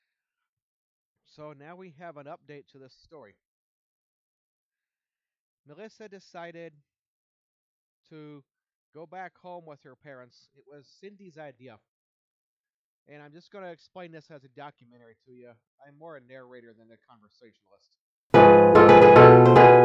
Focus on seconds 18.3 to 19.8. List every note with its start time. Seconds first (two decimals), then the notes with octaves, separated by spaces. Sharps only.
18.34 G#2 F3 G#4 B4
18.75 G#2 F3 F4 A4
18.89 G#4 B4
19.02 G#4 B4
19.16 B2 F4 A4
19.45 C5
19.56 B2 G#4 B4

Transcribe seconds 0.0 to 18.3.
So now we have an update to this story. Melissa decided to go back home with her parents. It was Cindy's idea. And I'm just going to explain this as a documentary to you. I'm more a narrator than a conversationalist.